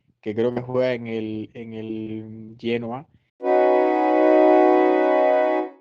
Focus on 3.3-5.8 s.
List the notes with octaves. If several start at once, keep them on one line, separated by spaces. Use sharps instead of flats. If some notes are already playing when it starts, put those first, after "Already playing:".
C#4 D#4 F#4 B4